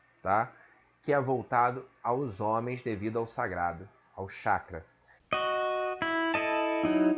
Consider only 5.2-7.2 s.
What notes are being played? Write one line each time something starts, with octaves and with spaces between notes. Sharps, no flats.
F#4 D#5
E4
E4 A4 D#5 A5
F#3 D#4 E4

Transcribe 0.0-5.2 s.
tá? Que é voltado aos homens devido ao sagrado, ao chakra.